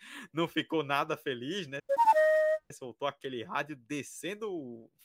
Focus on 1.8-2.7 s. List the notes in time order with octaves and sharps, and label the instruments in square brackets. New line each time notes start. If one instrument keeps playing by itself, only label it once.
[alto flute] C#5
A#5
A5
D#5